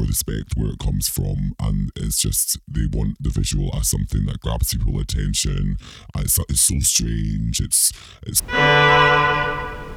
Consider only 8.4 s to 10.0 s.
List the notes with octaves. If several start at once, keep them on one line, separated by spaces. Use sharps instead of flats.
D3 B4